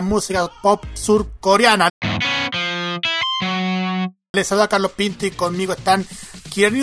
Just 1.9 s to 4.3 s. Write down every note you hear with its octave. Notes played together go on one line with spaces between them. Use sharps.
E2 G#2
B3 C#4
F3
E4
C6
F#3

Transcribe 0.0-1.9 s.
música pop surcoreana.